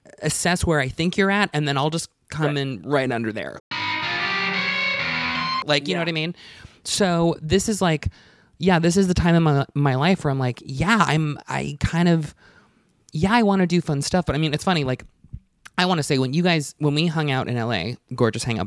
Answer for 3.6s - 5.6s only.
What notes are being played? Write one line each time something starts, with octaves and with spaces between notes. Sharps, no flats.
D#4 B5
F4 G#4
F#3 G4
C5 C#5
E2
C6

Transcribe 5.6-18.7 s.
Like you know what I mean? So this is like, yeah, this is the time in my my life where I'm like, yeah, I'm I kind of yeah, I want to do fun stuff, but I mean, it's funny like I want to say when you guys when we hung out in LA, gorgeous hangout